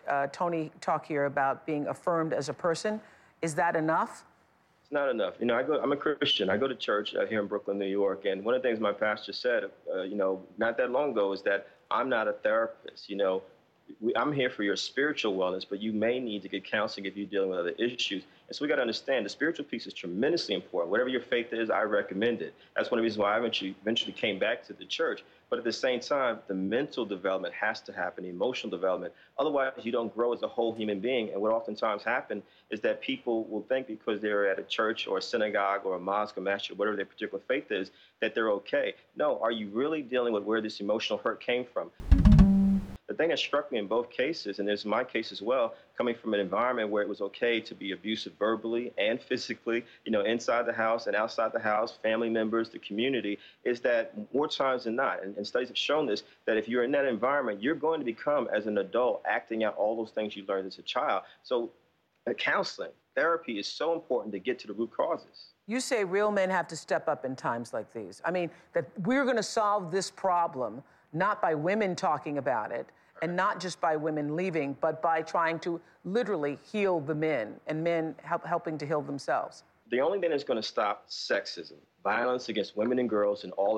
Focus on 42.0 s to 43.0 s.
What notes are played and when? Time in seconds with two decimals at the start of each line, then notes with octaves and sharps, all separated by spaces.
42.12 C#4
42.18 D#3
42.25 G#3
42.32 D#3
42.39 G3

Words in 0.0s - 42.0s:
uh, Tony talk here about being affirmed as a person. Is that enough? It's not enough. You know, I go, I'm a Christian. I go to church uh, here in Brooklyn, New York, and one of the things my pastor said, uh, you know, not that long ago, is that I'm not a therapist. You know, we, I'm here for your spiritual wellness, but you may need to get counseling if you're dealing with other issues. And so we got to understand the spiritual piece is tremendously important. Whatever your faith is, I recommend it. That's one of the reasons why I eventually, eventually came back to the church. But at the same time, the mental development has to happen, emotional development. Otherwise, you don't grow as a whole human being. And what oftentimes happens is that people will think because they're at a church or a synagogue or a mosque or masjid, whatever their particular faith is, that they're okay. No, are you really dealing with where this emotional hurt came from?